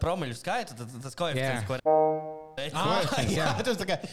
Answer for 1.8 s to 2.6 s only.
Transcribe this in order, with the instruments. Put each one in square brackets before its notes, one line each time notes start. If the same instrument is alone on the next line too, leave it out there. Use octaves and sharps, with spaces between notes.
[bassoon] D#3